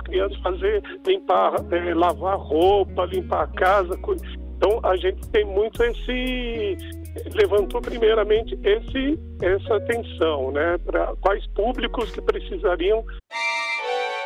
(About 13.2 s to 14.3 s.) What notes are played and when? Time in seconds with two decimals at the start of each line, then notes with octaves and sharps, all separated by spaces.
13.32 E5 A#5 D6 C7 D7
13.81 A4 B4 C#5 F#5 G5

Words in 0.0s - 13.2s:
crianças, fazer, limpar, é, lavar roupa, limpar a casa. Então a gente tem muito esse levantou primeiramente esse, essa atenção, né, para quais públicos que precisariam